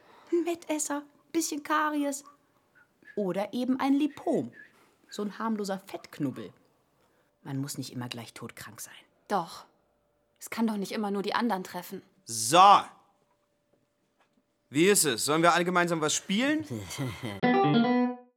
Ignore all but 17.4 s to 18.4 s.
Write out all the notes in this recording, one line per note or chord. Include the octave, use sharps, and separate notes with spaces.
B3
G4
D3
A#3
B3